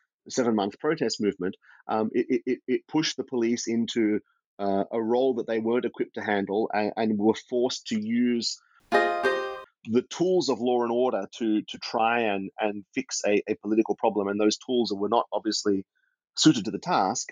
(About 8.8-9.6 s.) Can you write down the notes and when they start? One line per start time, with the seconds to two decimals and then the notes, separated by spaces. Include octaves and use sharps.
8.92 F4 G#4 C5 D#5
9.23 G4 C5 D#5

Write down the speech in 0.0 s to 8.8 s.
seven month protest movement, um, it, it, it, pushed the police into uh, a role that they weren't equipped to handle and, and, were forced to use